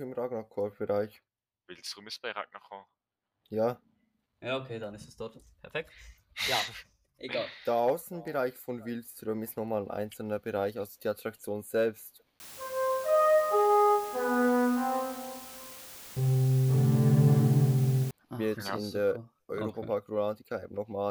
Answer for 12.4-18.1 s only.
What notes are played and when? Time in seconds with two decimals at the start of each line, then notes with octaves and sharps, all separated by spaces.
12.60 C5
13.04 D#5
13.51 G#4
14.12 B3
14.75 C4
16.16 C3
16.65 A2 D3